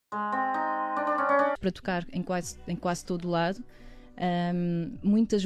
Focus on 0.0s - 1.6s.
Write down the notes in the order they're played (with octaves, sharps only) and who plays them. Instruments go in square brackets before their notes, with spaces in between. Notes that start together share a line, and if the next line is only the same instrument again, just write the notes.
[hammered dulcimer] G#3
C4
D#4
D4
D4
C#4
C#4
D4